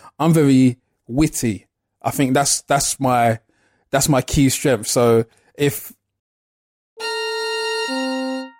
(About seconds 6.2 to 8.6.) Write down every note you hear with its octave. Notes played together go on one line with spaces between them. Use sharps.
A4 A#5 F6
C4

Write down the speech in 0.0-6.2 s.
I'm very witty. I think that's, that's my, that's my key strength. So if